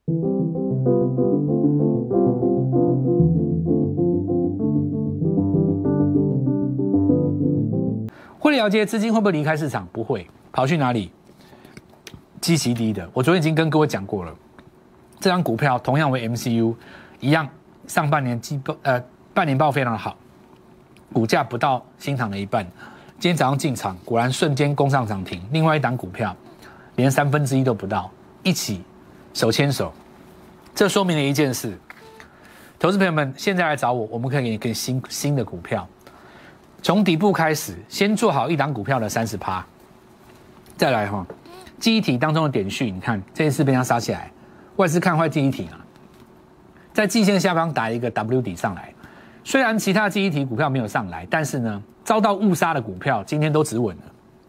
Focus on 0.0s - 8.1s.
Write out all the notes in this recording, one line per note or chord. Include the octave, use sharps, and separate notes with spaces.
E3
G3 C4
E3
G3 C4
C3
G3 B3 F4
C3
G3 B3 F4
D3
A3 C4 F4
D3
A3 C4 F4
B2
G3 C4 F4
B2
G3 C4 F4
C3
F3 B3 D4 F4
C3
F3 B3 D4 F4
E2
D3 A3 C4 F4
E2
D3 A3 C4 F4
G2
F3 C4 F4
G2
F3 C4 F4
G2
D3 A3
G2
D3 A3
G2
E3 G3
G2
E3 G3
G2
D3 G3 D4
G2
D3 G3 D4
C3
G3 D4
C3
G3 D4
G2
D3 F3 B3 D4
G2
D3 F3 B3 D4
A2
E3 G3 C4
A2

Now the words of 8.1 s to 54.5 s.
获利了结，资金会不会离开市场？不会，跑去哪里？基期低的。我昨天已经跟各位讲过了，这张股票同样为 MCU，一样，上半年基报呃半年报非常的好，股价不到新塘的一半。今天早上进场，果然瞬间攻上涨停。另外一档股票连三分之一都不到，一起手牵手，这说明了一件事。投资朋友们，现在来找我，我们可以给你更新新的股票。从底部开始，先做好一档股票的三十趴，再来哈。记忆体当中的点序，你看这一次被它杀起来，外资看坏记忆体啊，在季线下方打一个 W 底上来。虽然其他记忆体股票没有上来，但是呢，遭到误杀的股票，今天都止稳了。